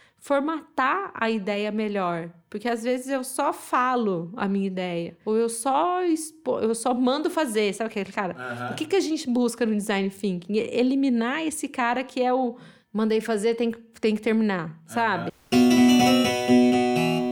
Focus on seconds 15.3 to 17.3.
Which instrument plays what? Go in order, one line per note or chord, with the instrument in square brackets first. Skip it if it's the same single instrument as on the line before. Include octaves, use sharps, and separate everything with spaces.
[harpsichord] B2 F4
E4
B2
D4
B2 B3
C4
B2 B3
B2
B2
E3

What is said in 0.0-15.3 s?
formatar a ideia melhor. Porque às vezes eu só falo a minha ideia. Ou eu só expo, eu só mando fazer. Sabe aquele cara? Uhum. O que, que a gente busca no design thinking? Eliminar esse cara que é o mandei fazer, tem, tem que terminar, sabe?